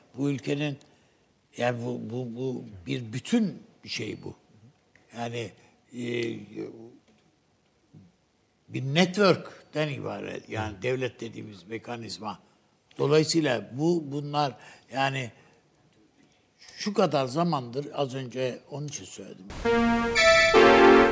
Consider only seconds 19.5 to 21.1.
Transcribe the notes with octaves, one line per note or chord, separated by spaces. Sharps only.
A#3
E5 A6 B6 C#7 D7
A#3 C#4 F4 G4 A4